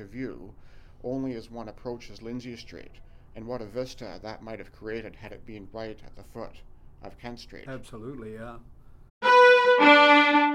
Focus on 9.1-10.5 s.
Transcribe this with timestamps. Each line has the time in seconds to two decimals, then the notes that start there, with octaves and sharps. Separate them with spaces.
9.24 B4
9.81 D4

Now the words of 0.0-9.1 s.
view only as one approaches Lindsay Street and what a vista that might have created had it been right at the foot of Kent Street. Absolutely, yeah.